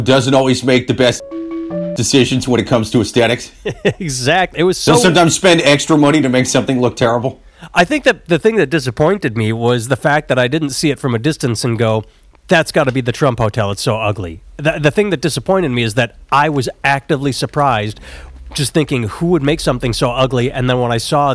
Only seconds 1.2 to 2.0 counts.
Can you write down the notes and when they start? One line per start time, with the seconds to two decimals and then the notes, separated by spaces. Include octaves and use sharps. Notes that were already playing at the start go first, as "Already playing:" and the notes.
Already playing: C#5
1.31 E4
1.51 E4
1.70 F3 D5